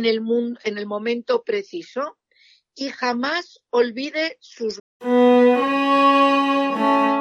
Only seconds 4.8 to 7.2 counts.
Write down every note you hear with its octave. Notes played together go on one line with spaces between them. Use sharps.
B3
C#4 C#5
A3 C#4